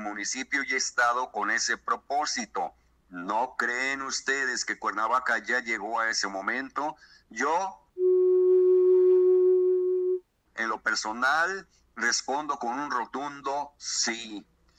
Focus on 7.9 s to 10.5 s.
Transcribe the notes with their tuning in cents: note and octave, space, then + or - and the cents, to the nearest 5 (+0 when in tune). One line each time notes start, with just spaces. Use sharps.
F#4 -15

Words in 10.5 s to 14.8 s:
en lo personal, respondo con un rotundo sí.